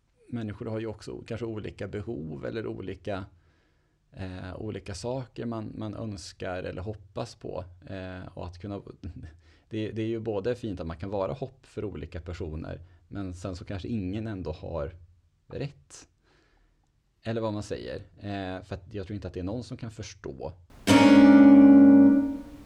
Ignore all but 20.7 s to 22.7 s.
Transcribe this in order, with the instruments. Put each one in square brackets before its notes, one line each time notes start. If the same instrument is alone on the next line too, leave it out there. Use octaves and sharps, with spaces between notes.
[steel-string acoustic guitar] G#2 A#3 C#4 D4